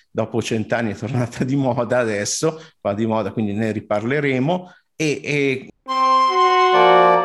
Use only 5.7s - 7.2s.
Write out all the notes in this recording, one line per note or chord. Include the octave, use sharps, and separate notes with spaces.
C4 C6
F#4
F3 A#3 D5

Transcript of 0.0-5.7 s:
dopo cent'anni è tornata di moda adesso, va di moda, quindi ne riparleremo e, e,